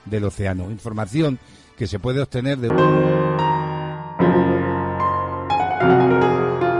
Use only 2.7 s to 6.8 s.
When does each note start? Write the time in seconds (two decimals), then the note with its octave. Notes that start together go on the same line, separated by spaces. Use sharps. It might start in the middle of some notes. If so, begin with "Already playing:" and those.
Already playing: F2 D#3 F#3
2.78 C5
3.39 A#5
4.19 F#1 F#2 F3
5.00 C6
5.50 G#5
5.60 F#5
5.71 F#5
5.80 F2 C3 F#3 F5
5.90 F#5
6.00 G#5
6.10 A#4
6.21 G#4
6.61 F4